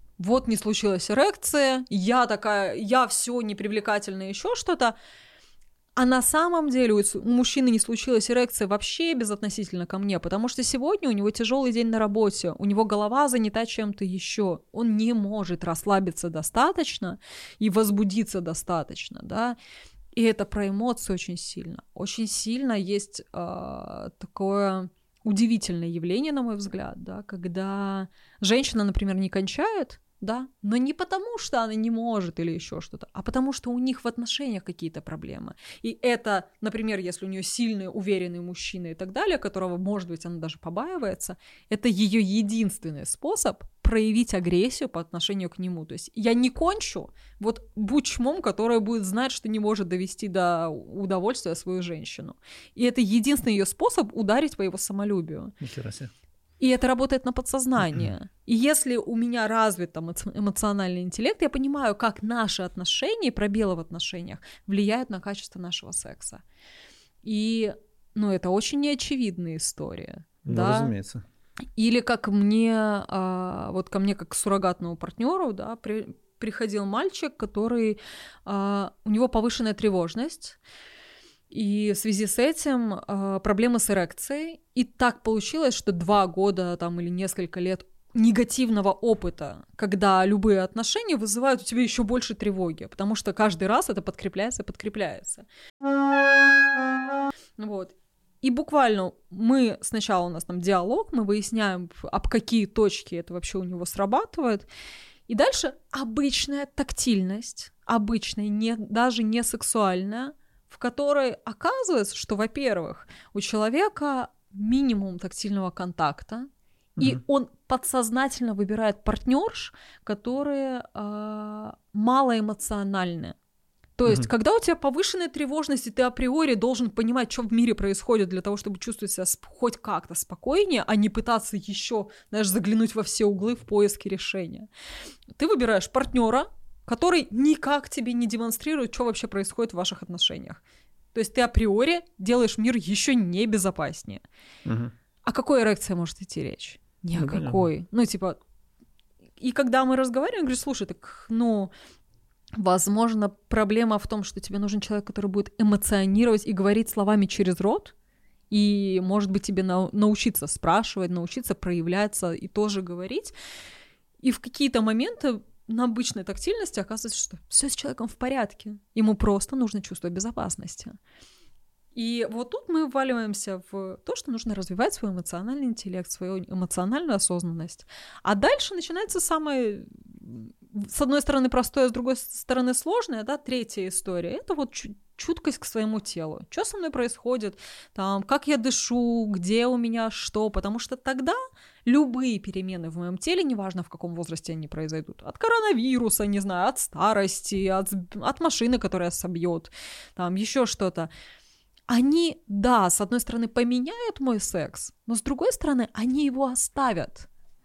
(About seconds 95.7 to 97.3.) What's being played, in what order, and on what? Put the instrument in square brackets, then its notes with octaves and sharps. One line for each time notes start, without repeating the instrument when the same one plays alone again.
[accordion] C#4
[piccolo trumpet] G#5
[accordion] C4
C#4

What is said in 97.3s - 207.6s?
Вот. И буквально мы сначала у нас там диалог, мы выясняем, об какие точки это вообще у него срабатывает. И дальше обычная тактильность, обычная, не, даже не сексуальная, в которой оказывается, что, во-первых, у человека минимум тактильного контакта, и он подсознательно выбирает партнерш, которые э, малоэмоциональны. То есть, mm-hmm. когда у тебя повышенная тревожность, и ты априори должен понимать, что в мире происходит для того, чтобы чувствовать себя хоть как-то спокойнее, а не пытаться еще, знаешь, заглянуть во все углы в поиске решения. Ты выбираешь партнера, который никак тебе не демонстрирует, что вообще происходит в ваших отношениях. То есть ты априори делаешь мир еще не безопаснее. Угу. О какой эрекции может идти речь? Ни о ну, какой. Понятно. Ну, типа, и когда мы разговариваем, говорю, слушай, так, ну, возможно, проблема в том, что тебе нужен человек, который будет эмоционировать и говорить словами через рот, и, может быть, тебе на, научиться спрашивать, научиться проявляться и тоже говорить. И в какие-то моменты на обычной тактильности оказывается, что все с человеком в порядке. Ему просто нужно чувство безопасности. И вот тут мы вваливаемся в то, что нужно развивать свой эмоциональный интеллект, свою эмоциональную осознанность. А дальше начинается самое, с одной стороны, простое, с другой стороны, сложное, да, третья история. Это вот чуткость к своему телу. Что со мной происходит, там, как я дышу, где у меня что, потому что тогда любые перемены в моем теле, неважно в каком возрасте они произойдут, от коронавируса, не знаю, от старости, от, от машины, которая собьет, там, еще что-то, они, да, с одной стороны, поменяют мой секс, но с другой стороны, они его оставят.